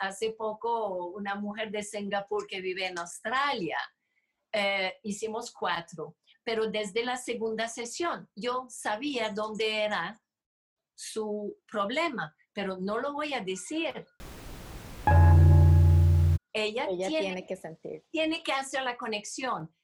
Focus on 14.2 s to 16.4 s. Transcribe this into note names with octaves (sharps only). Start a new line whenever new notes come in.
F2 D3